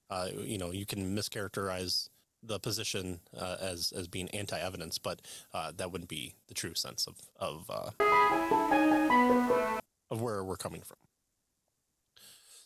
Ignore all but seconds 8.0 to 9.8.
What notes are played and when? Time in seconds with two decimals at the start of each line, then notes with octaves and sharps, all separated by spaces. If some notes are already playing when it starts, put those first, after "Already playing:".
Already playing: G#4 E5
8.12 B5
8.32 E4 G#5
8.51 A4
8.71 D#4 G#5
8.91 G#5
9.10 B3 B5
9.30 B4
9.49 A3 B4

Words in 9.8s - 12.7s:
of where we're coming from.